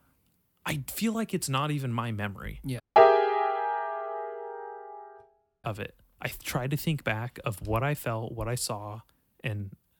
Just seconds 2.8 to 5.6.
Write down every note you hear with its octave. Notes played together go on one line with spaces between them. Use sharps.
G4 G#4 A#4 E5 G5 G#5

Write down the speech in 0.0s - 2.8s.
I feel like it's not even my memory Yeah.